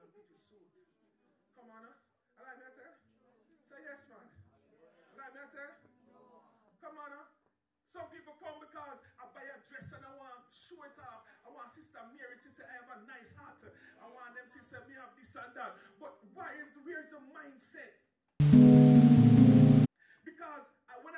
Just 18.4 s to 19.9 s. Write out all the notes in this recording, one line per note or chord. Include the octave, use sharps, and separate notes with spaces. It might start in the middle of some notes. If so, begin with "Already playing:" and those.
Already playing: D3
G#3 B3
D3
A#3
A#2
G#3 C4
D3